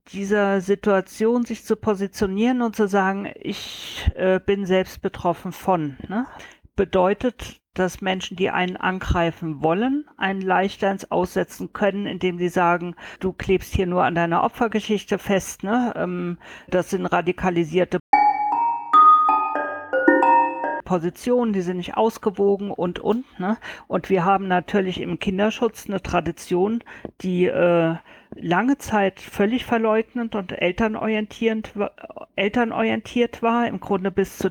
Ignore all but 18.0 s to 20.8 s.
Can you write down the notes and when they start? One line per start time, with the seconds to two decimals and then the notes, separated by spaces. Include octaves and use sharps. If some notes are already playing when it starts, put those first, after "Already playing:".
18.13 G#5
18.52 A#5
18.93 D#6
19.29 A5
19.55 D5
19.93 C5
20.08 E4
20.23 A#5
20.64 D5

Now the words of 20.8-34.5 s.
Positionen, die sind nicht ausgewogen und und, ne? Und wir haben natürlich im Kinderschutz eine Tradition, die äh, lange Zeit völlig verleugnend und elternorientierend, elternorientiert war, im Grunde bis zu